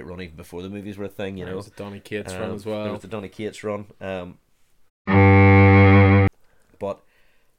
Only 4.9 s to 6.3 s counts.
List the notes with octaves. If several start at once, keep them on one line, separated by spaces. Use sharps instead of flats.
G2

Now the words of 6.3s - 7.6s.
but